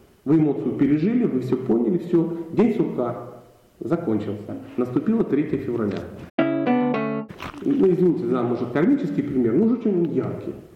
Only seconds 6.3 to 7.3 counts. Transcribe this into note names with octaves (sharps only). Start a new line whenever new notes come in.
C#3 C#4 E4
B3 D4
D2
A3 C#4